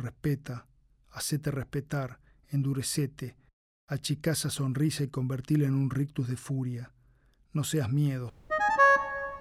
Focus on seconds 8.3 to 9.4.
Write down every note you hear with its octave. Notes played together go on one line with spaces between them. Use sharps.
D#5
G#5
A5
C#5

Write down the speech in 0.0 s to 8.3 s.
respeta. Hacete respetar, endurecete, achicá esa sonrisa y convertila en un rictus de furia. No seas miedo,